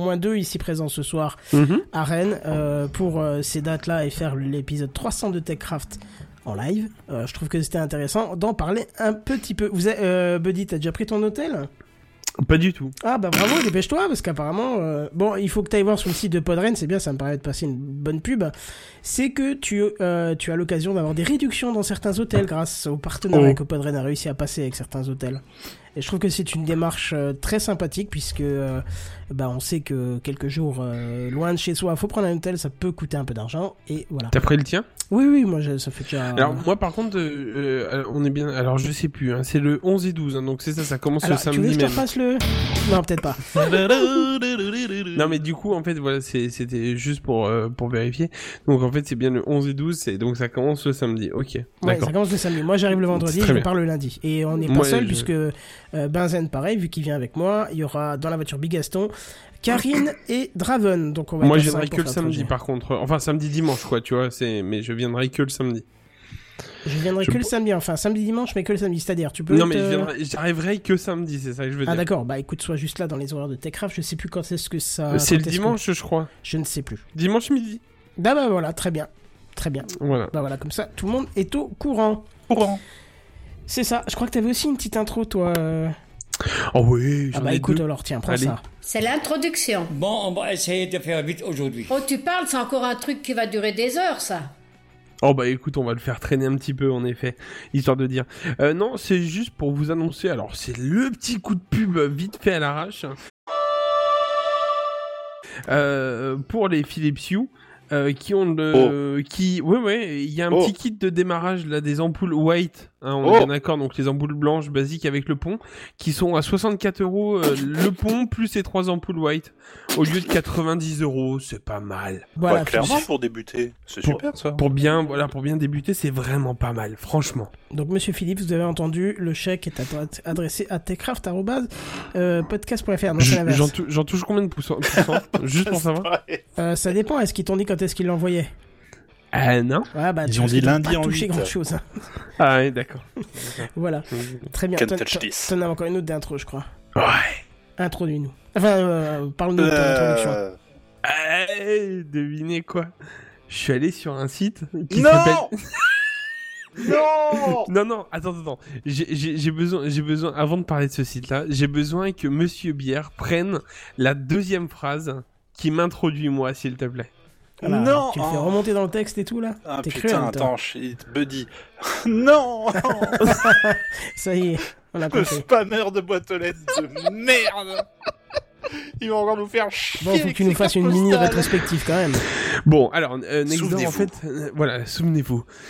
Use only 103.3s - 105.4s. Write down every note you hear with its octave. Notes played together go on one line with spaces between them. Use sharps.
D5 E5